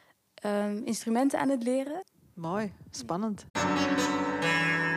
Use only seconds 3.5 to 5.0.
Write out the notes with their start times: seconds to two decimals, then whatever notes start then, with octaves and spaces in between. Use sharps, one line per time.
3.55 G1 F#2 D3 D4
3.76 C#4
3.98 B3
4.42 E3